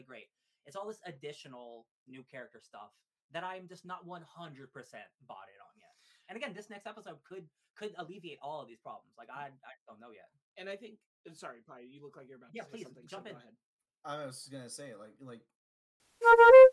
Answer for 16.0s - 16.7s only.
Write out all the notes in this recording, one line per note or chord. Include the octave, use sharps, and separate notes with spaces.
A#4
A#4
C5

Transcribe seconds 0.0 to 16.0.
great. It's all this additional new character stuff that I'm just not 100% bought it on yet. And again, this next episode could could alleviate all of these problems. Like I I don't know yet. and i think sorry Phai, you look like you're about Yeah, to say please, something jump so in. go ahead I was gonna say like like